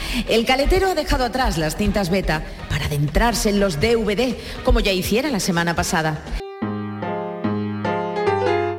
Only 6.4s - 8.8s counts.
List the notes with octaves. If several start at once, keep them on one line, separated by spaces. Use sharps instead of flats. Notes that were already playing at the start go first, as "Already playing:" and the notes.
Already playing: G4
G#2
F3
G#3
G#2
F3 G#3
G#4
G2 G4
B4
F4 G#4